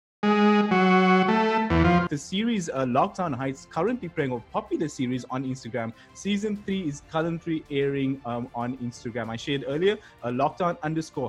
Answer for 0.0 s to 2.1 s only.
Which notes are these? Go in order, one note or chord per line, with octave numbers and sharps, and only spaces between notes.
G#3
F#3
A3
E2
F3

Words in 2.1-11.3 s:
the series uh, Lockdown Heights, currently playing a popular series on Instagram. Season three is currently airing um, on Instagram. I shared earlier, uh, Lockdown underscore